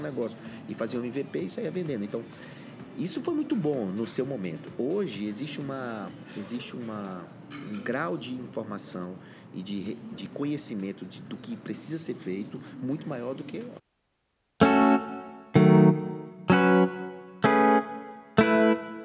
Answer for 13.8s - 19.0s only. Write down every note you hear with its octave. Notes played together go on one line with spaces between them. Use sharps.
A3 C#4 F#4 A4
D#3 F#3 A3
F#3 C#4 F#4 B4
A3 C#4 G#4 B4
A3 E4 B4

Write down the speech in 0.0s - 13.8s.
negócio e fazia um MVP e saía vendendo. Então, isso foi muito bom no seu momento. Hoje existe uma existe uma um grau de informação e de, de conhecimento de, do que precisa ser feito muito maior do que